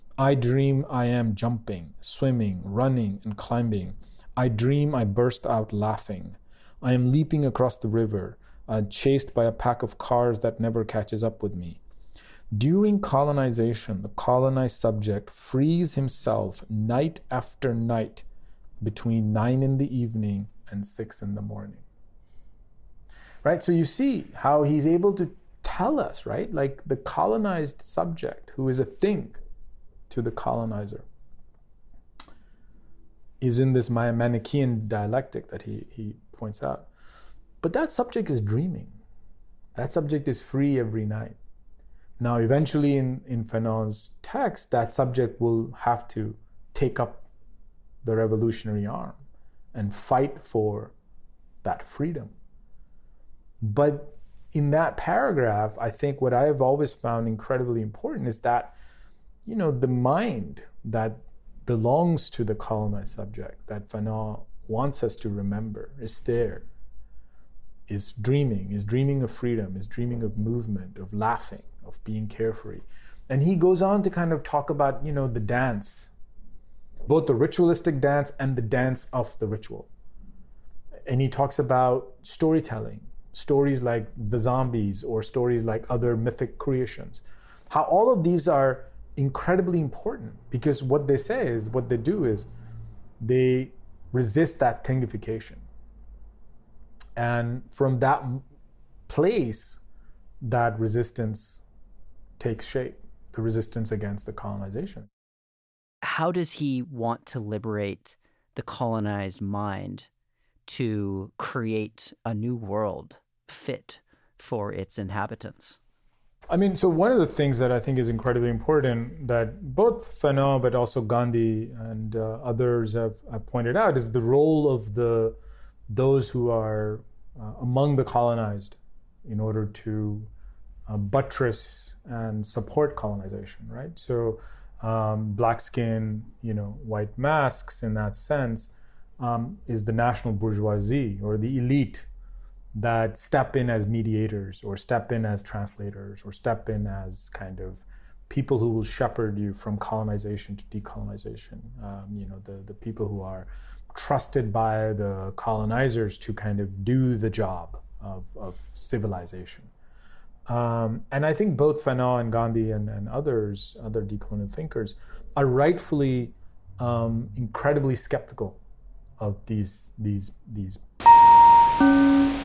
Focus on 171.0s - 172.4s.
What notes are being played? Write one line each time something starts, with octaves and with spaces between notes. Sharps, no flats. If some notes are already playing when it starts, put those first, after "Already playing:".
A#5
C#4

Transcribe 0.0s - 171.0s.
I dream I am jumping, swimming, running, and climbing. I dream I burst out laughing. I am leaping across the river, uh, chased by a pack of cars that never catches up with me. During colonization, the colonized subject frees himself night after night between nine in the evening and six in the morning. Right? So you see how he's able to tell us, right? Like the colonized subject, who is a thing to the colonizer, is in this Manichaean dialectic that he, he points out. But that subject is dreaming. That subject is free every night. Now, eventually, in, in Fanon's text, that subject will have to take up the revolutionary arm and fight for that freedom. But in that paragraph, I think what I have always found incredibly important is that, you know, the mind that belongs to the colonized subject, that Fanon wants us to remember, is there is dreaming, is dreaming of freedom, is dreaming of movement, of laughing, of being carefree. And he goes on to kind of talk about, you know, the dance, both the ritualistic dance and the dance of the ritual. And he talks about storytelling, stories like the zombies or stories like other mythic creations. How all of these are incredibly important because what they say is, what they do is, they resist that thingification and from that place, that resistance takes shape the resistance against the colonization. How does he want to liberate the colonized mind to create a new world fit for its inhabitants? I mean, so one of the things that I think is incredibly important that both Fanon but also Gandhi and uh, others have, have, pointed out is the role of the those who are uh, among the colonized in order to uh, buttress and support colonization, right? So, um, black skin, you know, white masks in that sense um, is the national bourgeoisie or the elite that step in as mediators or step in as translators or step in as kind of people who will shepherd you from colonization to decolonization. Um, you know, the, the people who are trusted by the colonizers to kind of do the job of, of civilization. Um, and I think both Fanon and Gandhi and, and others, other decolonial thinkers, are rightfully um, incredibly skeptical of these these these